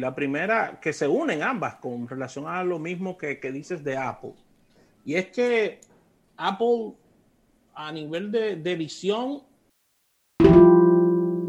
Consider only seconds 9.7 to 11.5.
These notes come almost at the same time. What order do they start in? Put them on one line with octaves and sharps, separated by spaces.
E4 G4 F3 F4 G3